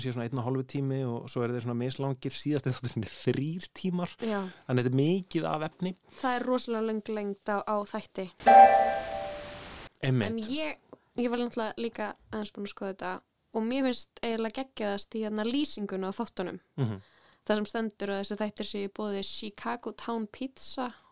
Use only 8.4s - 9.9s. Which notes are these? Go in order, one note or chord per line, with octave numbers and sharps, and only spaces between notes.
C5 D5 E5 G5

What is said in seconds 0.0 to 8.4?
sé svona einn og hálfu tími og svo eru þeir svona mislangir. Síðasti þátturinn er þrýr tímar. Já. þannig að þetta er mikið af efni. Það er rosalega löng lengt á, á þætti.